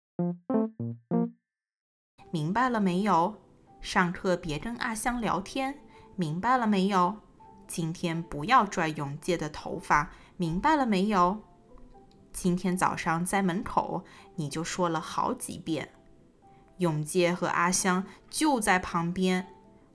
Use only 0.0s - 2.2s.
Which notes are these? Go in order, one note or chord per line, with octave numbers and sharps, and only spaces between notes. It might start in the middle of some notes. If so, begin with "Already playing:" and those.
F3
A3 C4
A#2
F3 A#3